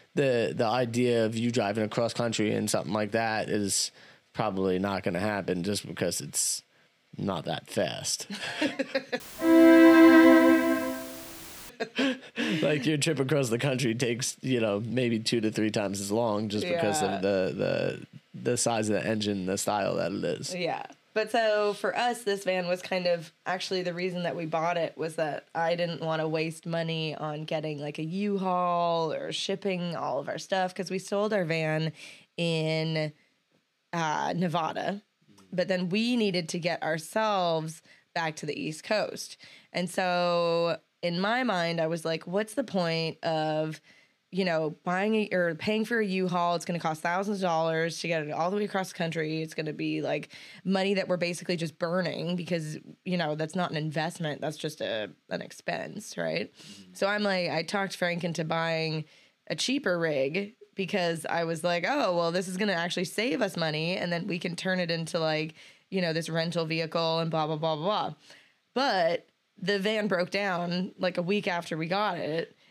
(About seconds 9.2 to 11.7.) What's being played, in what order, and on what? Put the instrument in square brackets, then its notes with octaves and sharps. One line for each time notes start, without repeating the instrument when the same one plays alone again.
[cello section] C4 E4 C5